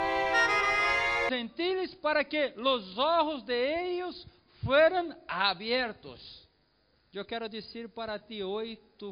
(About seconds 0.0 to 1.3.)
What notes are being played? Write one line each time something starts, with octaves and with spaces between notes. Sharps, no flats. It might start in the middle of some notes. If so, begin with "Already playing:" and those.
Already playing: E4 G4 C5
A#4
G#4
G#4
F4 A#4 C#5 F5 G#5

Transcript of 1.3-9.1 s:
gentiles para que los ojos de ellos fueran abiertos. Eu quero dizer para ti hoje, tu